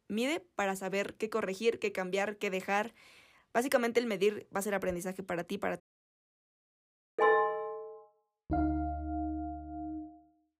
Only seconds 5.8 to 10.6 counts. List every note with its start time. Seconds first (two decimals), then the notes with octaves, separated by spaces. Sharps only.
7.19 A4 D#5 G#5 C6 E6
8.50 D2 D#4 F5